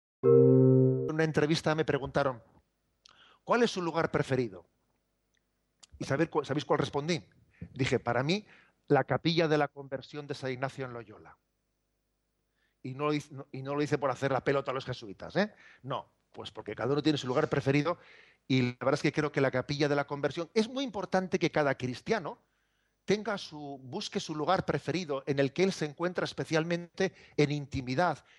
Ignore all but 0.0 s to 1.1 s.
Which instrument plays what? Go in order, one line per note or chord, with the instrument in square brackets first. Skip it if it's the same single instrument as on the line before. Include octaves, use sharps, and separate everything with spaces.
[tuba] C3 [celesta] G4 A#4